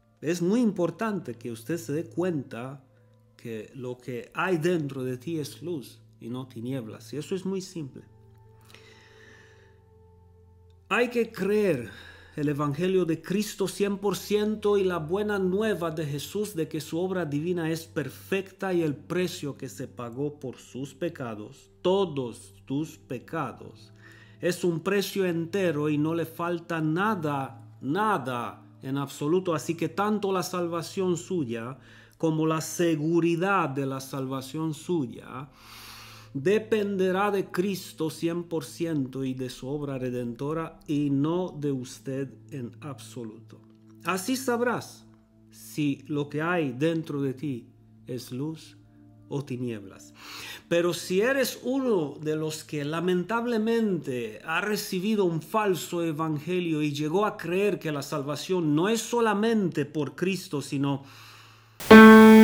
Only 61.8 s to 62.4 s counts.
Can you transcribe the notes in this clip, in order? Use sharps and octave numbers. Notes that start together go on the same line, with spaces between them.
A3